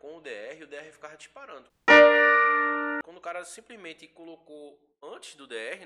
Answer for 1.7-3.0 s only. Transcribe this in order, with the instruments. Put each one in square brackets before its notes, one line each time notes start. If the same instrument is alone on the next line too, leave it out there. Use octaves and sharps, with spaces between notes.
[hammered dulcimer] D4 A#4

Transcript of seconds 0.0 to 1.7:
com o DR e o DR ficava disparando.